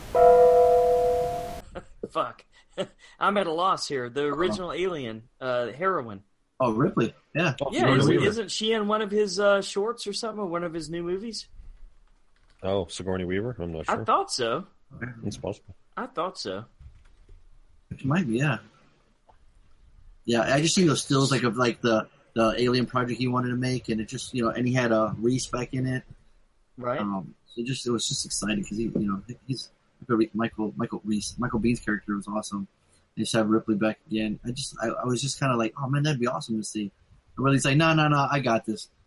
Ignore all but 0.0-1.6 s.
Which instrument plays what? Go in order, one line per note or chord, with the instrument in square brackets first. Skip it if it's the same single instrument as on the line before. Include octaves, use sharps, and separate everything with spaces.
[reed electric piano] B4 E5 F5